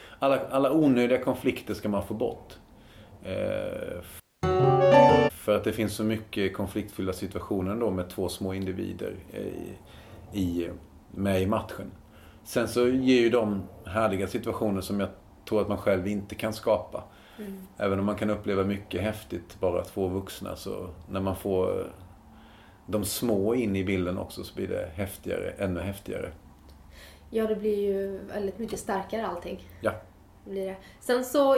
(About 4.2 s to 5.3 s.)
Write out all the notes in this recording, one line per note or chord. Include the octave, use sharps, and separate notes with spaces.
F#3
C#3 G4
C#5
B3 C#4 D4 D5 A5
A4 A#4